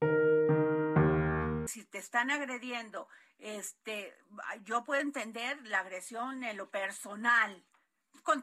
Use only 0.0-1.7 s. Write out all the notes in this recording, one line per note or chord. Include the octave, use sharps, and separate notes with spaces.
D#3 A#4
D#3
D#2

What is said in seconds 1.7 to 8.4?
si te están agrediendo, este, yo puedo entender la agresión en lo personal, con